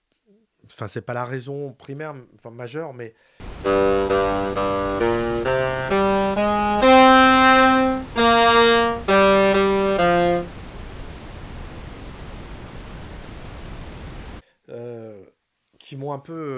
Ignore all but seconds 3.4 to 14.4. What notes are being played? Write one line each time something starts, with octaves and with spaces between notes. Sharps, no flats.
G2
G2
G2
A#2
C3
G3
G#3
C4
A#3
G3
G3
F3